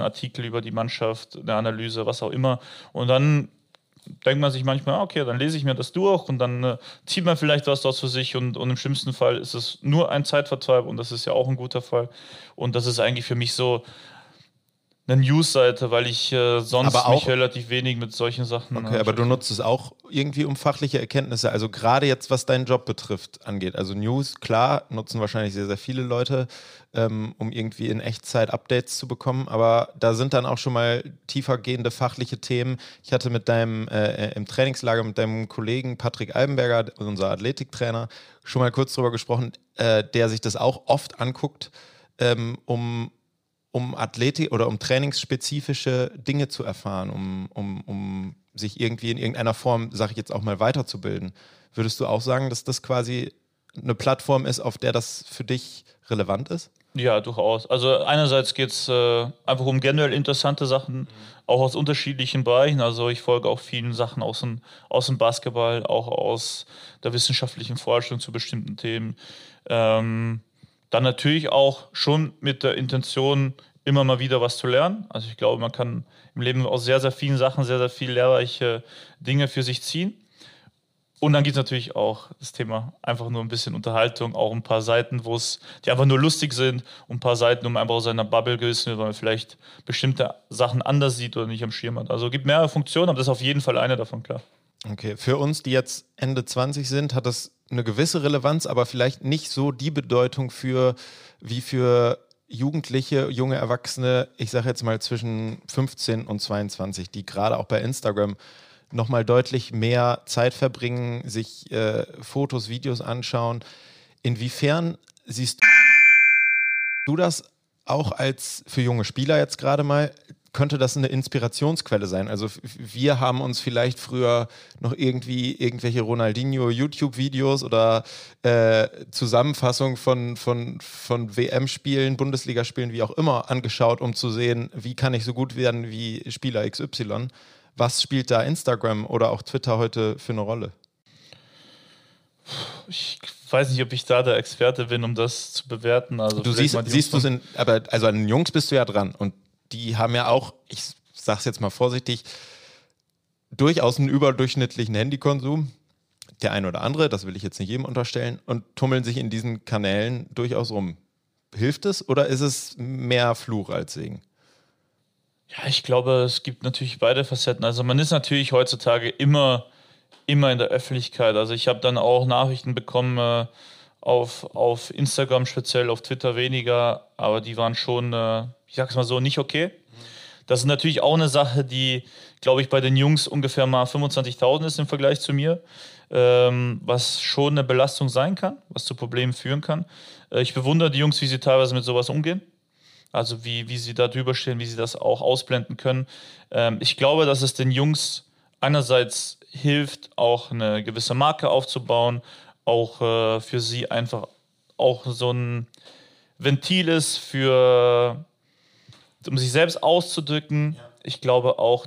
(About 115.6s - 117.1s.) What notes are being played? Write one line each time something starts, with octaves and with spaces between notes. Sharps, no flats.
F#6 G6 A6 C7 D7 D#7